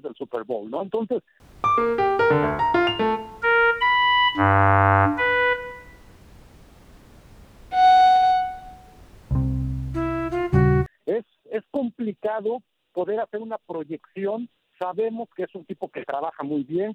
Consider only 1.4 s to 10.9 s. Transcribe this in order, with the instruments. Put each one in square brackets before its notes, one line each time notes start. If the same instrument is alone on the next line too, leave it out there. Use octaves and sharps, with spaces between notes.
[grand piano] D6
A#3
G4
A#4
D3
D2
A#5
F4
F7
A3
[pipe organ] A#4
B5
G2
B4
[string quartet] F#5
[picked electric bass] C2 C3
[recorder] E4
F4
[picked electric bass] D#1 C#3 G3 [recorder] F#4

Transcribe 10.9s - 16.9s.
es, es complicado poder hacer una proyección. Sabemos que es un tipo que trabaja muy bien,